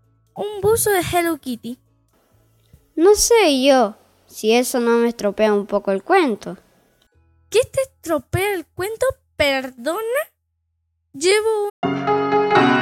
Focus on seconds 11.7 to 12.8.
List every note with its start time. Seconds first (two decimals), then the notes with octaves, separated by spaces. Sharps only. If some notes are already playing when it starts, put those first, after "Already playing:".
11.83 F#2 C#3 F5
12.07 G#4
12.32 G#4
12.51 G#4
12.55 C#2 B2 F#4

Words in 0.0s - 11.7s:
un buzo de Hello Kitty. No sé yo si eso no me estropea un poco el cuento. ¿Qué te estropea el cuento? ¿Perdona? Llevo